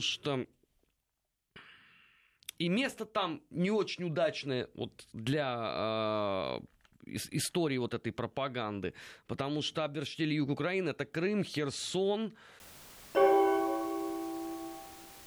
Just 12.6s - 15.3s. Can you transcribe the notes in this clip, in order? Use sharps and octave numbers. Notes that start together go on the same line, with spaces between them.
E4 G4 C#5 G5 B5 C#6